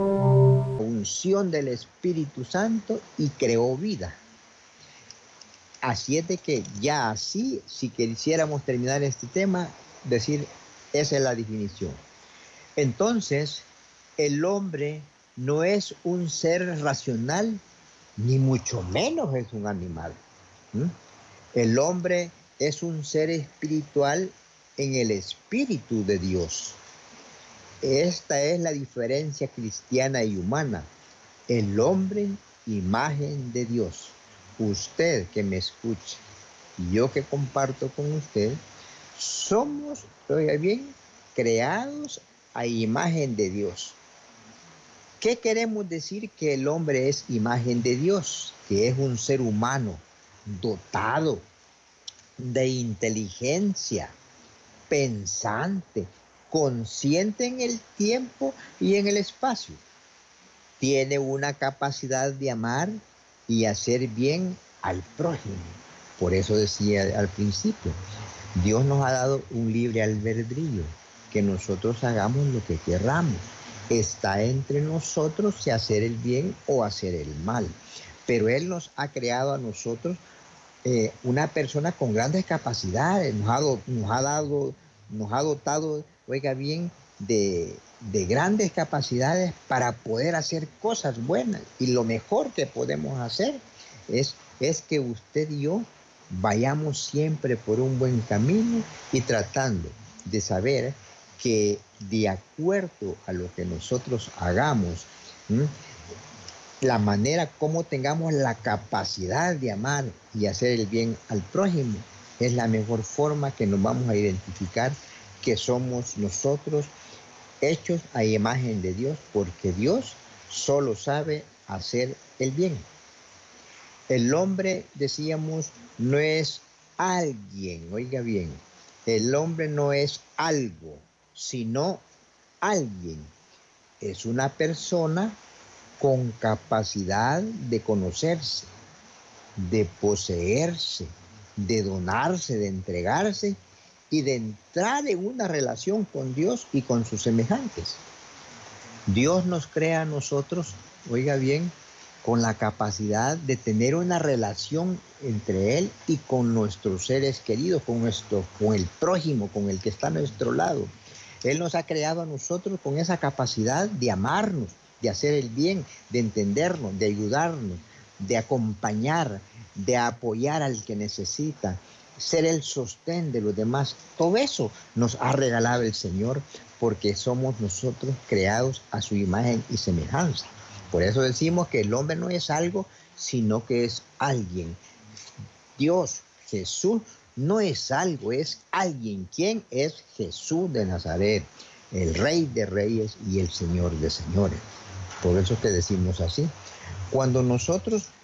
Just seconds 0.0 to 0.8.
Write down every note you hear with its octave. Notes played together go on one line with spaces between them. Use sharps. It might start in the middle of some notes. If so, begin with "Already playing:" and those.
Already playing: G3
C3